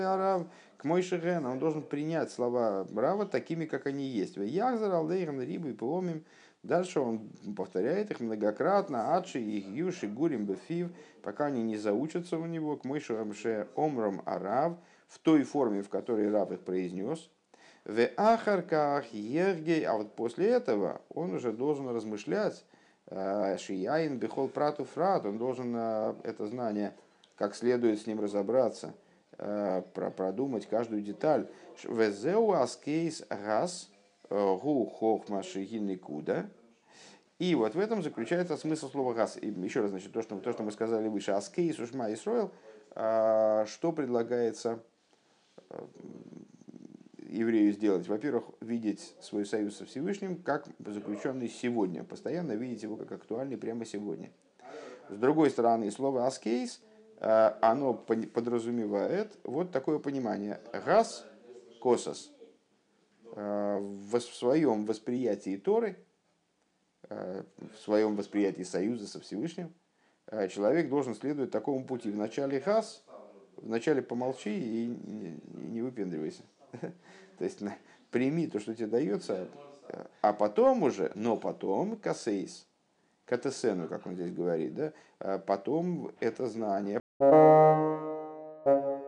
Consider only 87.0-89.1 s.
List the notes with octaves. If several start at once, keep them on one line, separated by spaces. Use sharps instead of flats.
C#3
D#3
C#3